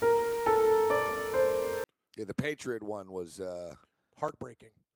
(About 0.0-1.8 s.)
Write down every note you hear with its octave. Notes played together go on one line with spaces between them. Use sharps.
A#4
A4
D5
C5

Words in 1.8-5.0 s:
Yeah, the Patriot one was. Uh, Heartbreaking.